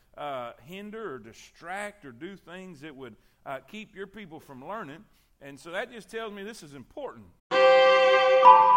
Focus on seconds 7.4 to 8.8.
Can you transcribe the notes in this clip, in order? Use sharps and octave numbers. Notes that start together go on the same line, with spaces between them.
G4 C5
A5 B5 D6